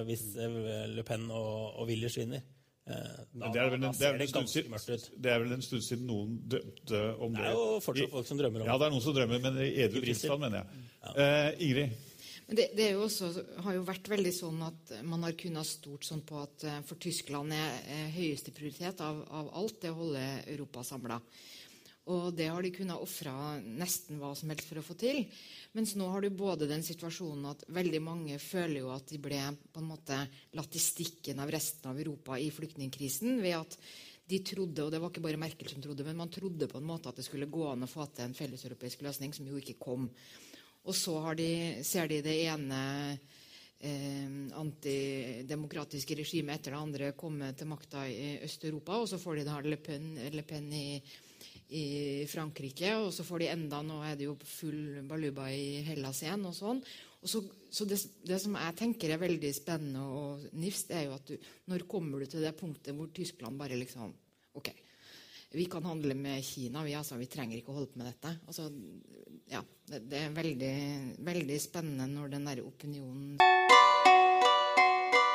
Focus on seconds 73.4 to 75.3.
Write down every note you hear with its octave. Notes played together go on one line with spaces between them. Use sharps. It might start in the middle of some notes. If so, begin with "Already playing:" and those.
Already playing: F#4 A5
B4 D5 C6
F#4
B4 D5
F#4 C6
B4 D5 C6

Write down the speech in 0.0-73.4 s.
hvis uh, Le Pen og, og Willers vinner. Da, det, er vel en, det, er siden, det er vel en stund siden noen drømte om det. Det er jo fortsatt folk som drømmer om det. Ja, det er noen som drømmer, men i edru tilstand, mener jeg. Ja. Ingrid? Det, det jo også, har jo vært veldig sånn at man har kunnet stort sånn på at eh, for Tyskland er, er høyeste prioritet av, av, alt det å holde Europa samla. Og det har de kunnet ofre nesten hva som helst for å få til. Mens nå har du både den situasjonen at veldig mange føler jo at de ble på en måte latt i stikken av resten av Europa i flyktningkrisen ved at de trodde, og det var ikke bare Merkel som trodde, men man trodde på en måte at det skulle gå an å få til en felleseuropeisk løsning, som jo ikke kom. Og så de, ser de det ene eh, antidemokratiske regimet etter det andre komme til makta i Øst-Europa. Og så får de da Le Pen, Le Pen i, i, Frankrike, og så får de enda Nå er det jo full baluba i Hellas igjen. og sånn. Og så, så det, det, som jeg tenker er veldig spennende og nifst, er jo at du, når kommer du til det punktet hvor Tyskland bare liksom Ok, vi kan handle med Kina. Vi, altså, vi trenger ikke å holde på med dette. Altså, ja, det, det, er veldig, veldig, spennende når den der opinionen